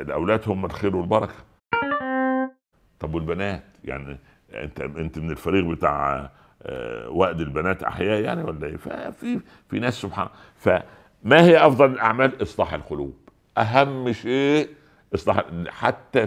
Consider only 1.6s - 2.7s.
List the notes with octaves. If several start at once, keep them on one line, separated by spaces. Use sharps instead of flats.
A#4
C#4
D5
C4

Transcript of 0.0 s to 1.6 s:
الأولاد هم الخير والبركة.